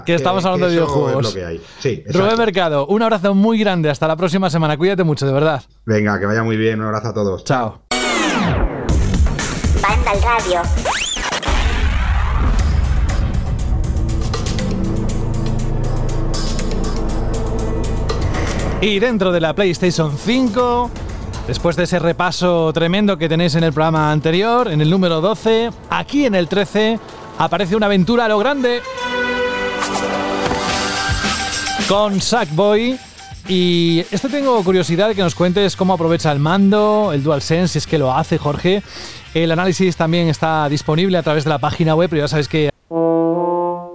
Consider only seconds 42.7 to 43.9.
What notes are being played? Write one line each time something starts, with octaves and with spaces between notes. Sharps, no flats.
E3
F3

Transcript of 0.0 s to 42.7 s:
que- que estamos hablando de videojuegos. Es lo que hay. Sí, Rubén. Mercado, un abrazo muy grande. Hasta la próxima semana. Cuídate mucho, de verdad. Venga, que vaya muy bien. Un abrazo a todos. Chao. Al radio. Y dentro de la PlayStation 5, después de ese repaso tremendo que tenéis en el programa anterior, en el número 12, aquí en el 13 aparece una aventura a lo grande con Sackboy. Y este tengo curiosidad de que nos cuentes cómo aprovecha el mando, el DualSense, si es que lo hace Jorge. El análisis también está disponible a través de la página web, pero ya sabéis que